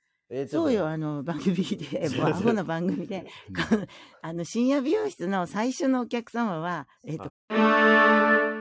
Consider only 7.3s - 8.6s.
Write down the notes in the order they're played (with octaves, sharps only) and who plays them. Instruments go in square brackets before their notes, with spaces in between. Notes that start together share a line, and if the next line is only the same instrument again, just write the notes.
[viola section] A3 [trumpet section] D4 A4 D5